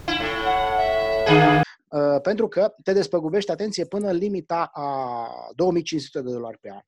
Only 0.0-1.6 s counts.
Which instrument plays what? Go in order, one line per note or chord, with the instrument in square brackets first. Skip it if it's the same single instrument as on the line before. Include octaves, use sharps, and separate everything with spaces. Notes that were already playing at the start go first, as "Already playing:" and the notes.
[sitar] E4
A2
[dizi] F#5
E5
[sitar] D3 A#3 G#4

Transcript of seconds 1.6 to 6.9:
uh, pentru că te despăgubești, atenție, până în limita a 2500 de dolari pe an.